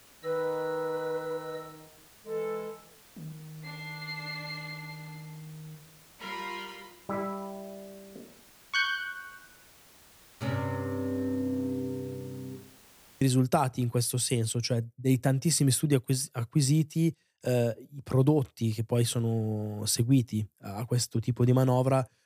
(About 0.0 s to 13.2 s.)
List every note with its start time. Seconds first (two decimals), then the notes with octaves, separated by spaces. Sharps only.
0.23 D#3 B4 D#5 E6
2.25 E3 G#3 A4
3.16 D#3
3.64 D4 C7
6.19 G3 F4 A#4 B5 C6
7.09 G3 E4 E5
8.74 C#6 F#6 G6
10.41 G2 C3 C#4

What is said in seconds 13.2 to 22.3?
risultati in questo senso, cioè dei tantissimi studi acquis- acquisiti, eh, i prodotti che poi sono seguiti a questo tipo di manovra